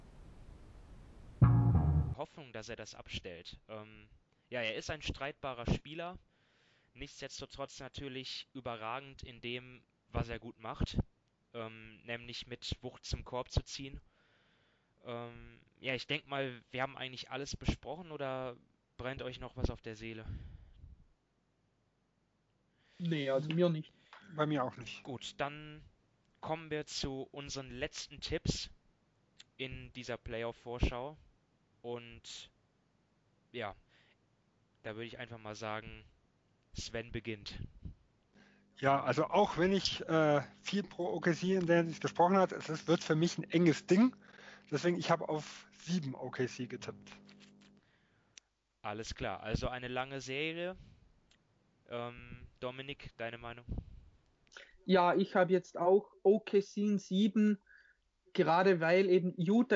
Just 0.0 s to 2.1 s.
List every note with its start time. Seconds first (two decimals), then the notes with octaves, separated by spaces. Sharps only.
1.41 A1 A#2 F3 C#4
1.74 D#2 D3 A#3